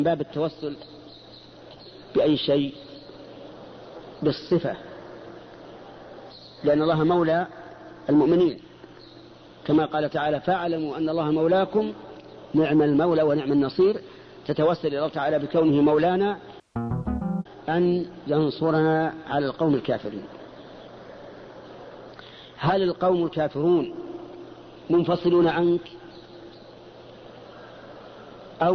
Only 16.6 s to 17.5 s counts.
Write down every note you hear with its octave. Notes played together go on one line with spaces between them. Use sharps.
A#2
F#1 B2 E3
D1 C#2 G#3 B3
F3 G3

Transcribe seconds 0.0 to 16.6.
باب التوسل بأي شيء؟ بالصفة. لأن الله مولى المؤمنين. كما قال تعالى فاعلموا أن الله مولاكم نعم المولى ونعم النصير. تتوسل إلى الله تعالى بكونه مولانا